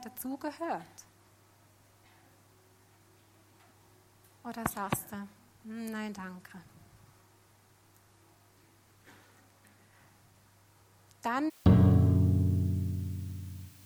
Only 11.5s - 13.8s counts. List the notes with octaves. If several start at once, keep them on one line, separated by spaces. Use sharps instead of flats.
F#2 A#2 D3